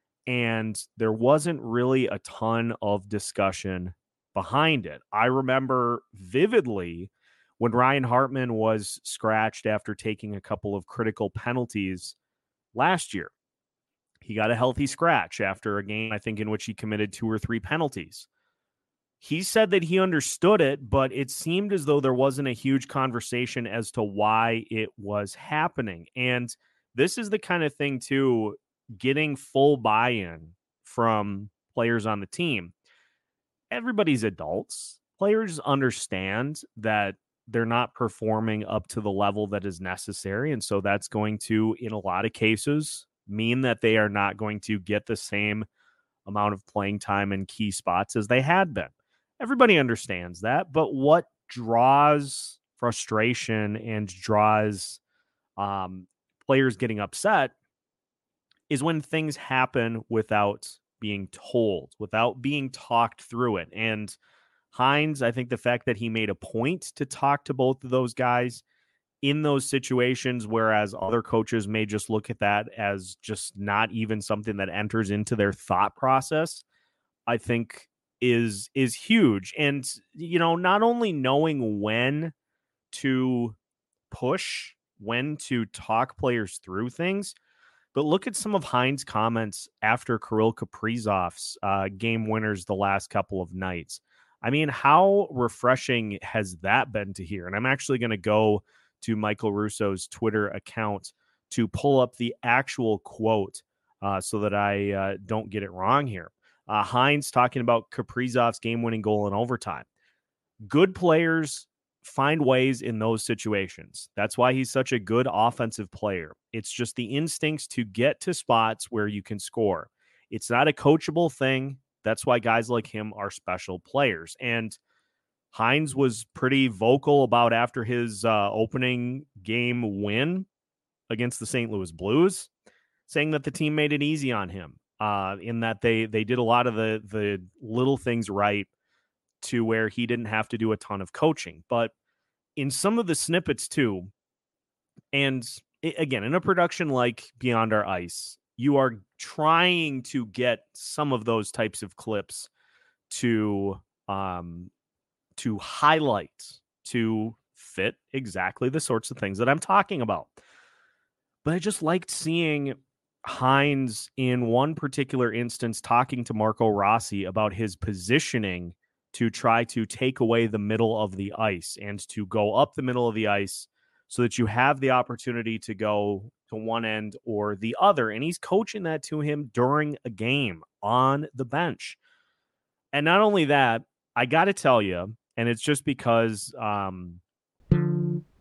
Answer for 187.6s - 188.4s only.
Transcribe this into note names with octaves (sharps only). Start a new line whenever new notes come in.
D3 F3